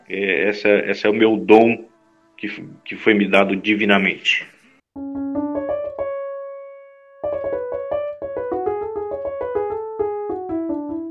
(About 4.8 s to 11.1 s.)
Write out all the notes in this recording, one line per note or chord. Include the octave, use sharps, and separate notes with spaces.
C#4
C#4
D4
C#5
D5
C#5
C#5
D5
C#5
C#5
B4
C#5
D5
C#5
B4
F#4
G#4
A4
G#4
C#5
C#5
B4
G#4
A4
G#4
F#4
E4
D4
E4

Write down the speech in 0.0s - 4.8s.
É, essa, esse é o meu dom que, que foi me dado divinamente.